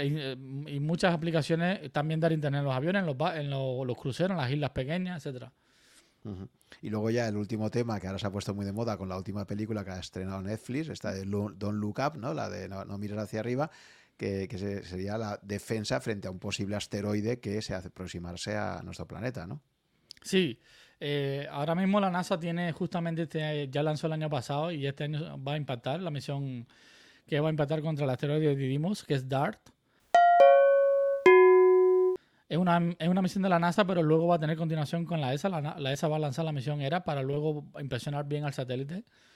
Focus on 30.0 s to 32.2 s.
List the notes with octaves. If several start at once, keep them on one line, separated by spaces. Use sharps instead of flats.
F5
C#5
F#4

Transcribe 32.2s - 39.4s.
Es una, misión de la NASA, pero luego va a tener continuación con la ESA. La, ESA va a lanzar la misión ERA para luego impresionar bien al satélite,